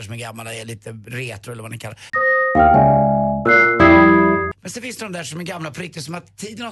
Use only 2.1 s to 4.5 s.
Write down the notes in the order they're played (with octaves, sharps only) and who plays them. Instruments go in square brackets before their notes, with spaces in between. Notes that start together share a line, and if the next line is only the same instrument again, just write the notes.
[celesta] C5 D#6 A#6
[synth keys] D#2 [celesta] F5 G5 F6
[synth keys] C#2 [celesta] D5 E5 G#5
[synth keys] A#2 [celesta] E6 F#6 C7
[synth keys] F2 G3 E4 [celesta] D#6 G#6 C7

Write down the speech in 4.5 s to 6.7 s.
Men så finns det de där som är gamla på riktigt, som att tiden har